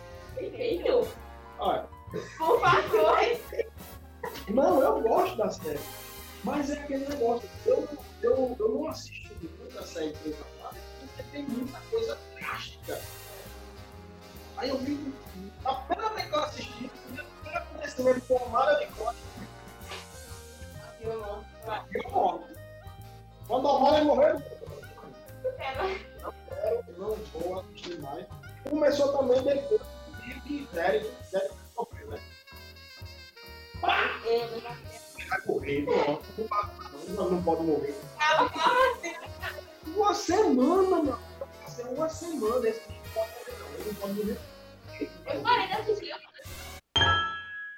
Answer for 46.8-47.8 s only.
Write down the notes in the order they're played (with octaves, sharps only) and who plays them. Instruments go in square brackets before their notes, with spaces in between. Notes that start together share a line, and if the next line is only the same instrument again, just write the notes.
[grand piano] G7
G#6
E6